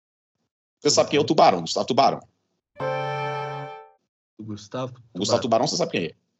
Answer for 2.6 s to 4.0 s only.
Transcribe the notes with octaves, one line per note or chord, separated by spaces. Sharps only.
C#3 A4 C5 D5 G5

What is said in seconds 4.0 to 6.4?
O Gustavo. O Gustavo Tubarão, você sabe quem é.